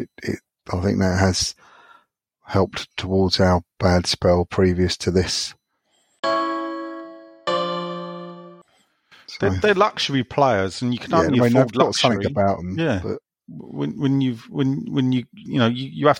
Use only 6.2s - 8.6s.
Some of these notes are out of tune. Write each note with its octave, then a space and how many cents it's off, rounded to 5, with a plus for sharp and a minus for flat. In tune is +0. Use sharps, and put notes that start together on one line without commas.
C#4 +0 E4 +0
F3 +0 D4 -20 D5 +0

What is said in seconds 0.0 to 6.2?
it, it I think that has helped towards our bad spell previous to this.